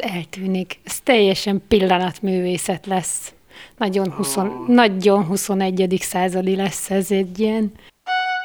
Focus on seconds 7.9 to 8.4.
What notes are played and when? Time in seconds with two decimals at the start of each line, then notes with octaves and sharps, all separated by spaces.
8.07 F#5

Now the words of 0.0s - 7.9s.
eltűnik. Ez teljesen pillanatművészet lesz. Nagyon, 20, oh. nagyon 21. századi lesz ez egy ilyen.